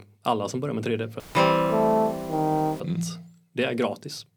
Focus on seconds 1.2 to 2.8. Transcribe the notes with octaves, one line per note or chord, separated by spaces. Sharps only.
E3 G3 C4
A3
D#3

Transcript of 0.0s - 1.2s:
alla som börjar med 3D för